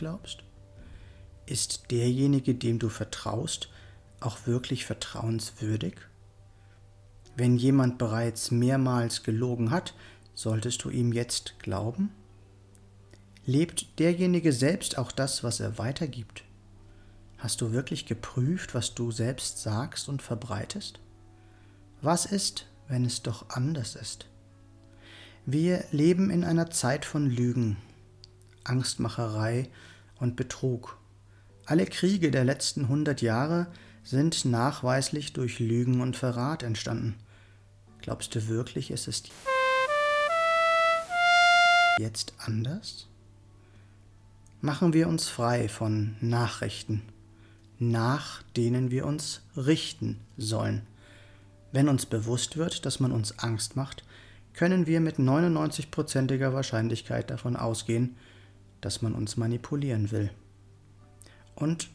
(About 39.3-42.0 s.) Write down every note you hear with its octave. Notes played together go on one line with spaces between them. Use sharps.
C5
D5
E5
F5